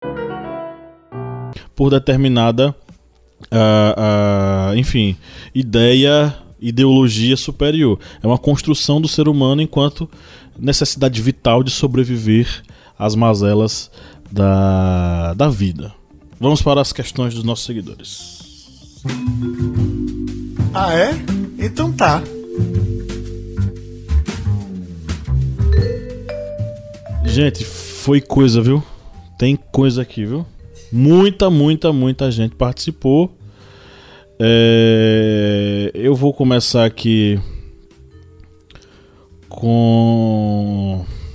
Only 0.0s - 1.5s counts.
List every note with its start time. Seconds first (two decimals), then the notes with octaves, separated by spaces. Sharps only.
0.02 C#2 C#3 E3 B4
0.17 A#4
0.30 F#4
0.44 E4
1.12 B1 B2 G4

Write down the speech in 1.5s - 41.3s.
por determinada, uh, uh, enfim, ideia, ideologia superior. É uma construção do ser humano enquanto necessidade vital de sobreviver às mazelas da, da vida. Vamos para as questões dos nossos seguidores. Ah, é? Então tá. Gente, foi coisa, viu? Tem coisa aqui, viu? Muita, muita, muita gente participou. É... Eu vou começar aqui com.